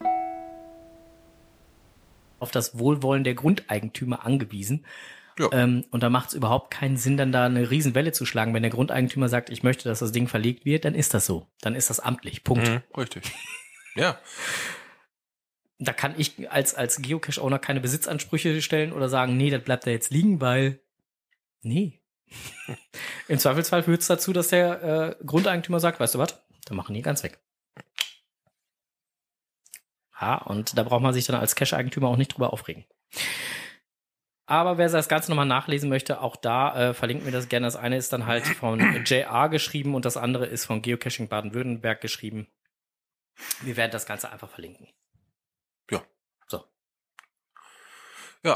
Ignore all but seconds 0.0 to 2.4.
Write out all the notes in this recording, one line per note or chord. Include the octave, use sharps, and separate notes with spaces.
E4 F#5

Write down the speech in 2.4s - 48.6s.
auf das Wohlwollen der Grundeigentümer angewiesen. Ja. Ähm, und da macht es überhaupt keinen Sinn, dann da eine Riesenwelle zu schlagen. Wenn der Grundeigentümer sagt, ich möchte, dass das Ding verlegt wird, dann ist das so. Dann ist das amtlich. Punkt. Mhm, richtig. ja. Da kann ich als, als Geocache-Owner keine Besitzansprüche stellen oder sagen, nee, das bleibt da jetzt liegen, weil. Nee, Im Zweifelsfall führt es dazu, dass der äh, Grundeigentümer sagt, weißt du was, dann machen die ganz weg. Ja, und da braucht man sich dann als Cash-Eigentümer auch nicht drüber aufregen. Aber wer das Ganze nochmal nachlesen möchte, auch da äh, verlinkt mir das gerne. Das eine ist dann halt von JR geschrieben und das andere ist von Geocaching Baden-Württemberg geschrieben. Wir werden das Ganze einfach verlinken. Ja. So. Ja,